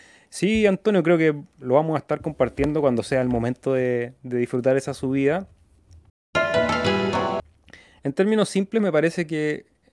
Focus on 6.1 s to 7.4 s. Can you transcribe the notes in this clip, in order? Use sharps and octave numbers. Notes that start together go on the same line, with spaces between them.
F4 D5 E5
E2 A#2 D#4 B4
A4 F5
G3 F4 F#4 G#4 B4
C3 F#3 D5 E5 G5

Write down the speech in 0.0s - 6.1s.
Sí, Antonio, creo que lo vamos a estar compartiendo cuando sea el momento de, de disfrutar esa subida.